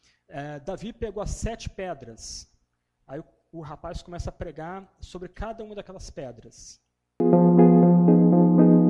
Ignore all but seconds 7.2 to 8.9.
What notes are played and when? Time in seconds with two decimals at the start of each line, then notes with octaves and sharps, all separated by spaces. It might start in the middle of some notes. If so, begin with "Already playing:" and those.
Already playing: F3 B3 F4 G#4
7.33 F3
7.58 B3 F4 G#4
7.83 F3
8.08 B3 D#4 G#4
8.33 F3
8.58 B3 D#4 G#4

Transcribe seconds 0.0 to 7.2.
É, Davi pegou as sete pedras Aí o, o rapaz começa a pregar sobre cada uma daquelas pedras.